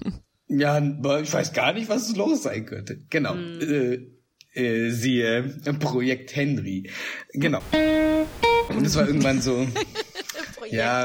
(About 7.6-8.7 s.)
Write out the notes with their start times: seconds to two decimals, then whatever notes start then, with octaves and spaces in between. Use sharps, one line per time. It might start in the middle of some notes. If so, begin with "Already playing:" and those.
7.74 D#4
8.43 A#4